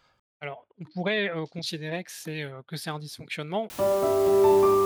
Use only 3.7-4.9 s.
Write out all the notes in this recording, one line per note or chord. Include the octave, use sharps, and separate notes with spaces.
G3 D5
G2 E5
G3 E5
A5
G2
D6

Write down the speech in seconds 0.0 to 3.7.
Alors, on pourrait considérer que c'est que c'est un dysfonctionnement.